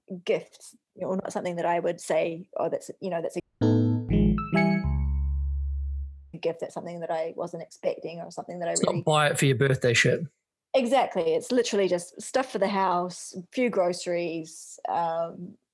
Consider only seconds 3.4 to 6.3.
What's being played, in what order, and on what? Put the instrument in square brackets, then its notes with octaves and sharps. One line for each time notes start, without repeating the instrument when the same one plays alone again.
[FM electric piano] A2 B3 D#4 A4
A1 D#3 F3 G#3
E6
E3 G3 E5 G#5 C#7
C#2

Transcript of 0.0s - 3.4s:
gifts, you know, not something that I would say, oh, that's you know, that's a